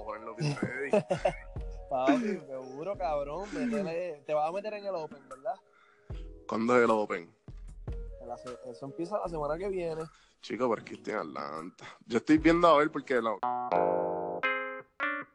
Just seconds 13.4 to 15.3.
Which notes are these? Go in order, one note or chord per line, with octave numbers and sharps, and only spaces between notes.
B2
G#1 F2
C4 G#4
C#4 D4